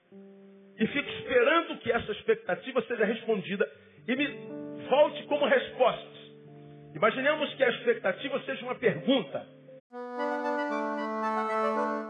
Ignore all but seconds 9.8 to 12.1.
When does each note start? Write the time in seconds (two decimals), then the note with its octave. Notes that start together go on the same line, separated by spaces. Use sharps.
9.93 B3
10.18 D4 B5
10.31 F#5
10.44 D4 A5
10.58 B5
10.70 A3 D6
10.97 A3 B5
11.22 A4 A5
11.36 F#5
11.49 A3 E5
11.63 D5
11.76 D4 B4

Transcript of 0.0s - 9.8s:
e fico esperando que essa expectativa seja respondida e me volte como resposta. Imaginemos que a expectativa seja uma pergunta.